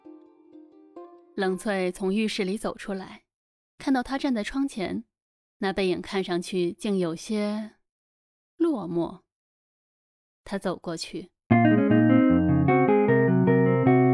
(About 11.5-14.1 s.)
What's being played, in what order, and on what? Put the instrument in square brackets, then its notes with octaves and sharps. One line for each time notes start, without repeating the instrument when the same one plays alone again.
[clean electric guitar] A#2 F4
D#4
G#3
C#4
A#2 D#4
C4
F2
C#3
C4 F#4
G#3 G#4
C3 A#4
F#3
C3 A#4
C4
C3 F#4